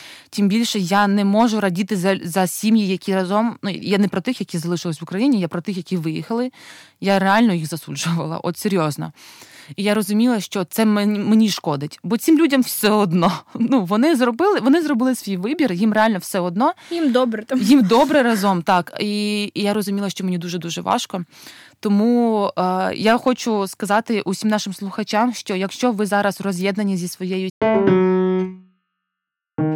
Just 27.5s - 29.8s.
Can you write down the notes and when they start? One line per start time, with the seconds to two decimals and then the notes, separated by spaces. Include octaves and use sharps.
27.62 A3
27.74 G3
27.87 F#3
29.58 D#3